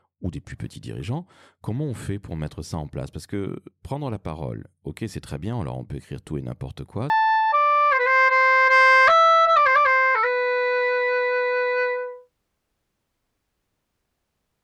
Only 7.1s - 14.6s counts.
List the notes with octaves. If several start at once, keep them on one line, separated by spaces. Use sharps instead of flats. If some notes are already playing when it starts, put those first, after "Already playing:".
Already playing: A5
D5
C5
B4
C5
C5
C5
E5
E5
D5
C5
D5
C5
A4
B4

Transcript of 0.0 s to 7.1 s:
ou des plus petits dirigeants. Comment on fait pour mettre ça en place? Parce que prendre la parole, ok, c'est très bien. Alors on peut écrire tout et n'importe quoi.